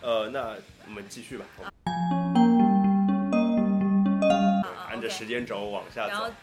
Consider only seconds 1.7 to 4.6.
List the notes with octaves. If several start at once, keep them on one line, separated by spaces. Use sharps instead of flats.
F3 G#5
C#4
A#3 G5
G3
G3
C#4
A#3 D#5
G3
G3
C#4
D#5
G3 F5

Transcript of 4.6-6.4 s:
按着时间轴往下走然后。